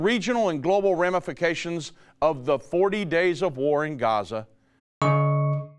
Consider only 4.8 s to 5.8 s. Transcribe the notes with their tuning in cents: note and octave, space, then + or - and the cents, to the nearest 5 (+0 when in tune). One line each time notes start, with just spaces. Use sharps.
D3 -40 D#5 +0 C#6 +0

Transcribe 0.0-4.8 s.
regional and global ramifications of the 40 days of war in Gaza,